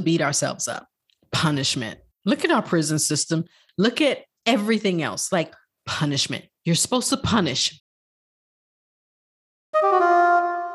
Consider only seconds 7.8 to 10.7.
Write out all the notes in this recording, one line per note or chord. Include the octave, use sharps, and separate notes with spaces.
D#5
G4
F#4
F4